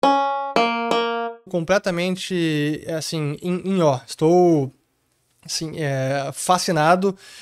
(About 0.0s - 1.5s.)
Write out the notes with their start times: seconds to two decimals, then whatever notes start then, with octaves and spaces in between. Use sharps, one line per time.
0.03 C#4
0.56 A#3
0.91 A#3